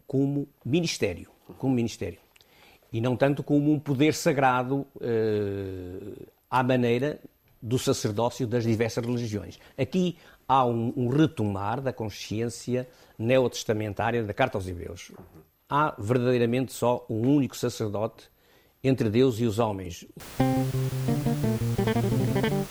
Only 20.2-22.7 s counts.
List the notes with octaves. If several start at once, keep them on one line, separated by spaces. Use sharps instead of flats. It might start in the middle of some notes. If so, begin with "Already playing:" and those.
C3 C4
C3
C3
C3
D3 A#3
D3 A#3
A#2 A3
A#2
A#2 G3
A3
A#2 A#3
G3
C3 A3
G3
C3 A3
G3
A3
D3 G3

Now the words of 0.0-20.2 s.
como ministério, como ministério, e não tanto como um poder sagrado eh, à maneira do sacerdócio das diversas religiões. Aqui há um, um retomar da consciência neotestamentária da Carta aos Hebreus. Há verdadeiramente só um único sacerdote entre Deus e os homens,